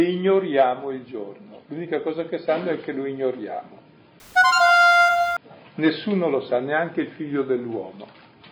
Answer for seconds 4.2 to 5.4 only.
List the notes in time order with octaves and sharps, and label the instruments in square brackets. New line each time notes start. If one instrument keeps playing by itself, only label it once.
[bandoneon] F#5
C6
F6
F5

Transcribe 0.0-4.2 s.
ignoriamo il giorno. L'unica cosa che sanno è che lo ignoriamo.